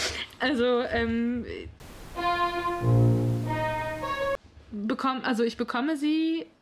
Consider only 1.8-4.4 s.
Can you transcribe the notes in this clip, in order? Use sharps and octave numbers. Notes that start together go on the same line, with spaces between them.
F4
A#1
D#4
C#5